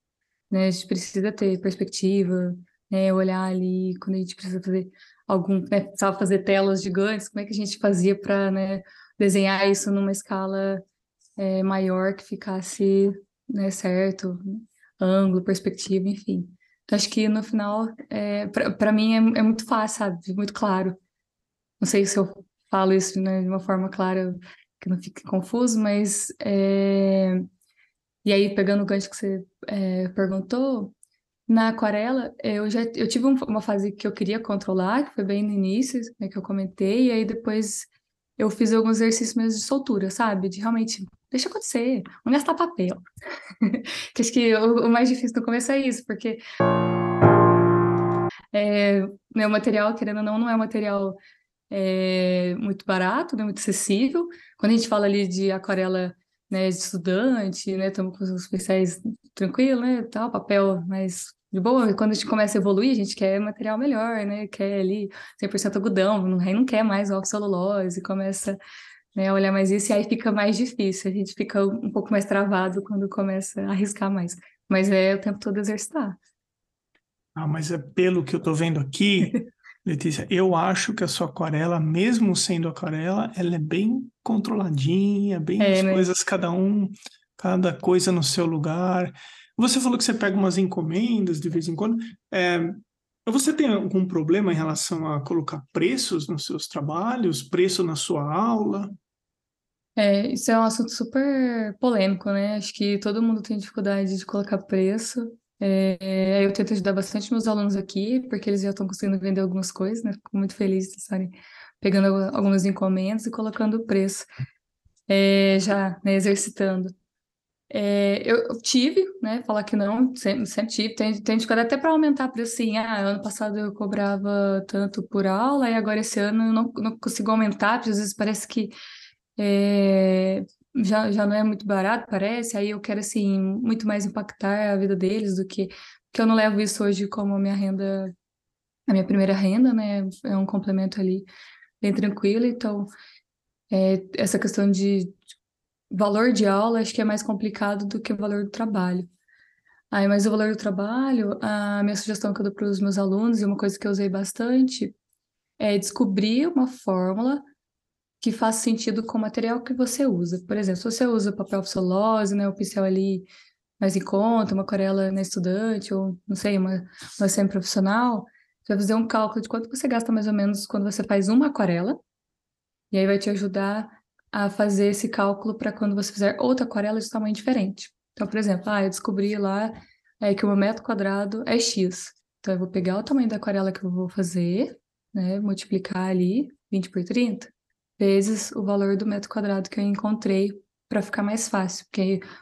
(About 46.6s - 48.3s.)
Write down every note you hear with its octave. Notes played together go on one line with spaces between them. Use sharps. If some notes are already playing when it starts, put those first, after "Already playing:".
Already playing: A#1 A#2 F3 C#5
A#1 A#2 F3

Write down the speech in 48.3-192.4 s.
é, o material, querendo ou não, não é um material é, muito barato, né, muito acessível. Quando a gente fala ali de aquarela né, de estudante, né, estamos com os especiais tranquilo, né, tal, papel mais de boa. Quando a gente começa a evoluir, a gente quer material melhor, né? Quer ali 100% algodão, aí não quer mais oxcelulose, começa né, olhar mais isso, e aí fica mais difícil. A gente fica um pouco mais travado quando começa a arriscar mais. Mas é o tempo todo exercitar. Ah, mas é pelo que eu tô vendo aqui, Letícia, eu acho que a sua aquarela, mesmo sendo aquarela, ela é bem controladinha, bem é, as né? coisas, cada um, cada coisa no seu lugar. Você falou que você pega umas encomendas de vez em quando. É, você tem algum problema em relação a colocar preços nos seus trabalhos, preço na sua aula? É, isso é um assunto super polêmico, né? Acho que todo mundo tem dificuldade de colocar preço. É, eu tento ajudar bastante meus alunos aqui, porque eles já estão conseguindo vender algumas coisas, né? Fico muito feliz de estarem pegando algumas encomendas e colocando o preço, é, já né, exercitando. É, eu tive, né, falar que não, sempre, sempre tive, tem, tem dificuldade até para aumentar preço, assim, ah, ano passado eu cobrava tanto por aula, e agora esse ano eu não, não consigo aumentar, porque às vezes parece que é, já, já não é muito barato, parece, aí eu quero, assim, muito mais impactar a vida deles do que, que eu não levo isso hoje como a minha renda, a minha primeira renda, né, é um complemento ali bem tranquilo, então, é, essa questão de valor de aula, acho que é mais complicado do que o valor do trabalho. Aí, mas o valor do trabalho, a minha sugestão que eu dou para os meus alunos, e uma coisa que eu usei bastante, é descobrir uma fórmula que faz sentido com o material que você usa. Por exemplo, se você usa papel celulose, né, o pincel ali mais em conta, uma aquarela na estudante, ou não sei, uma, uma semi-profissional, você vai fazer um cálculo de quanto você gasta mais ou menos quando você faz uma aquarela, e aí vai te ajudar a fazer esse cálculo para quando você fizer outra aquarela de tamanho diferente. Então, por exemplo, ah, eu descobri lá é, que o meu metro quadrado é X. Então, eu vou pegar o tamanho da aquarela que eu vou fazer, né, multiplicar ali 20 por 30, vezes o valor do metro quadrado que eu encontrei para ficar mais fácil, porque